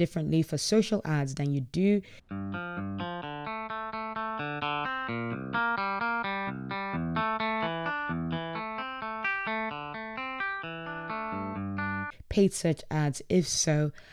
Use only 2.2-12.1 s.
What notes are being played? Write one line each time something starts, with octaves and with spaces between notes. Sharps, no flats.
G2
F3
G2
F3
D3
A3
A3
A3
A3
D3
D3
C4
A#2
C2
A#3
G3
A#3
G3
C2
G3
E2
A3
A3
E3
D4
E2
E3
A3
C4
A3
G4
A3
D3
A3
C4
G4
E3
D4
A3
G2
G2
D4